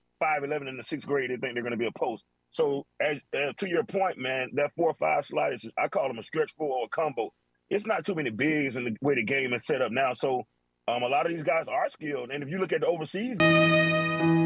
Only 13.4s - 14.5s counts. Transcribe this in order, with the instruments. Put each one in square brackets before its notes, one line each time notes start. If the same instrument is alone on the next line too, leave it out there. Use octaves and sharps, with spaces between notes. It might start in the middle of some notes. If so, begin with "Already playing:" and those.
Already playing: [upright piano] E3 [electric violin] D#5
[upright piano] E3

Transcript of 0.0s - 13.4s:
five eleven in the sixth grade, they think they're going to be a post. So, as uh, to your point, man, that four or five sliders, I call them a stretch four or a combo. It's not too many bigs in the way the game is set up now. So, um, a lot of these guys are skilled, and if you look at the overseas